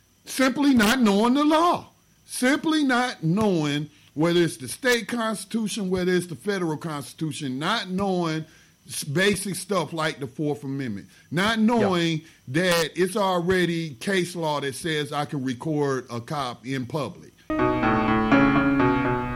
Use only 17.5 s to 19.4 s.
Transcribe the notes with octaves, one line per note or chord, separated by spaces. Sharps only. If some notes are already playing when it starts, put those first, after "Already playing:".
Already playing: D#4
B2
A2
A2
C#3 C#4
C#3
B2
B2